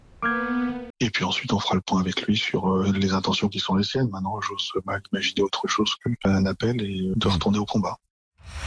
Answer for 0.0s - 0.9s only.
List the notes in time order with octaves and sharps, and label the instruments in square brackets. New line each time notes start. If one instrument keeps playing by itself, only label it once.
[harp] A#3 G6 [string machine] B3 [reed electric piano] D6 F6 G#6